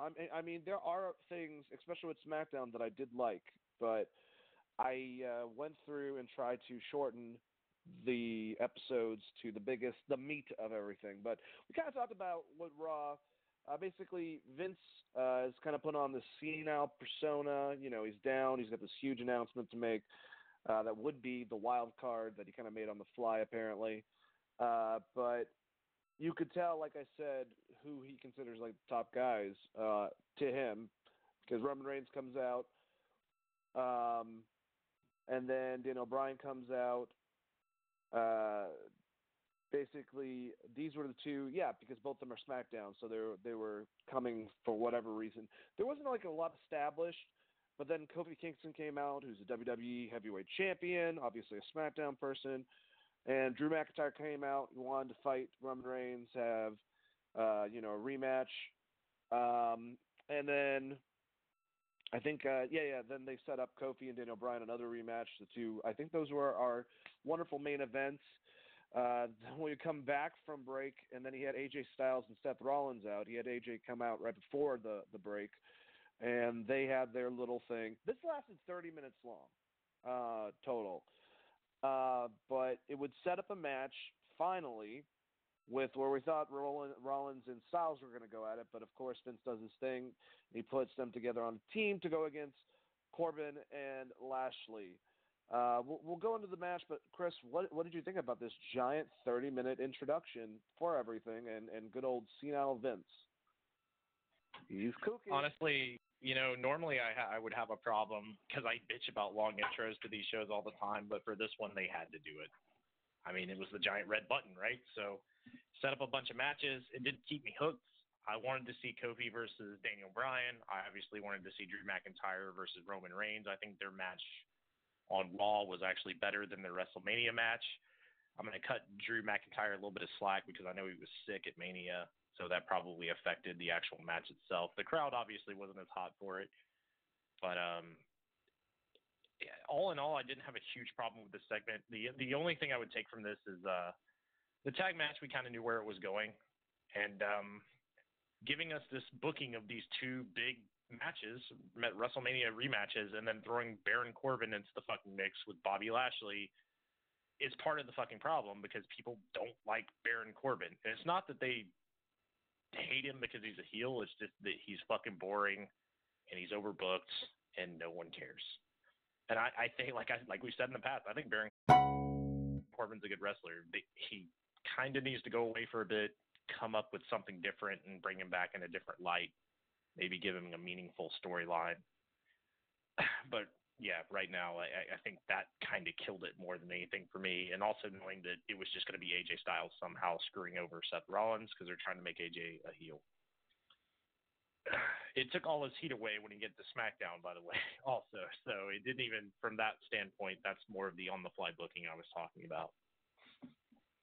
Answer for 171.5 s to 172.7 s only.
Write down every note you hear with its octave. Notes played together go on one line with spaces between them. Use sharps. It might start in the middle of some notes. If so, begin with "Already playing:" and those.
C#2 F#5 B5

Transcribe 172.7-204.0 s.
Corbin's a good wrestler. He kind of needs to go away for a bit, come up with something different, and bring him back in a different light. Maybe give him a meaningful storyline. but yeah, right now I, I think that kind of killed it more than anything for me, and also knowing that it was just going to be AJ Styles somehow screwing over Seth Rollins because they're trying to make AJ a heel. It took all his heat away when he get to SmackDown, by the way, also. So it didn't even, from that standpoint, that's more of the on-the-fly booking I was talking about.